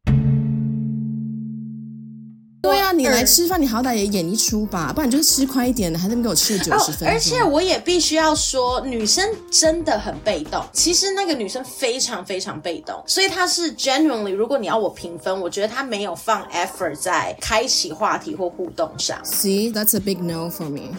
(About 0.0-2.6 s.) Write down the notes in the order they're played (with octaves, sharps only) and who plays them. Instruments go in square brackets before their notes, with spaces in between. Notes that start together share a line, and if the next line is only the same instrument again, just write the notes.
[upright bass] C#3 A3